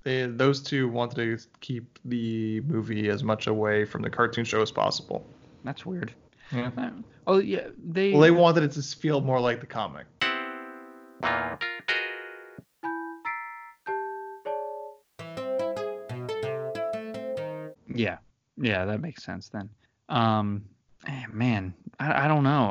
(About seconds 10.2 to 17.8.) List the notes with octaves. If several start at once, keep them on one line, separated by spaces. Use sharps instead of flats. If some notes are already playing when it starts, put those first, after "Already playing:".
B3 C4 E4 G4 C5 F#5
E2 A#2 E3 A#3 D#4 F4
F4 A#4
F4 F#4 G#4 A#4 B4 D#5
E4 G#5 B5 G6
A#5 E6 A6 B6 C7 D7
G4 A5 G6
G#4 C#5 D5 A5
E3
C4
E4
G#4
B2
A4
C3
E4
A3
C4
D#3